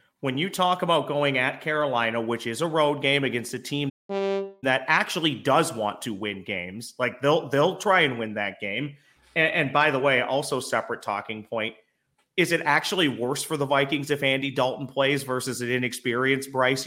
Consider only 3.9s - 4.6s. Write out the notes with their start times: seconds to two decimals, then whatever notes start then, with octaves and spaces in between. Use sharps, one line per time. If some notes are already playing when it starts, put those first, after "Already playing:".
4.10 G3